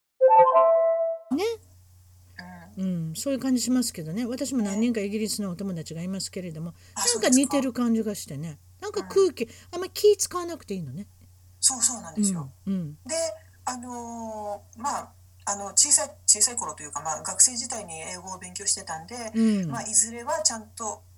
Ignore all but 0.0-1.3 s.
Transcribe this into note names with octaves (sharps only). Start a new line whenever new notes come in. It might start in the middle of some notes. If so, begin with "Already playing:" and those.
C5
A5
C5
C6
E5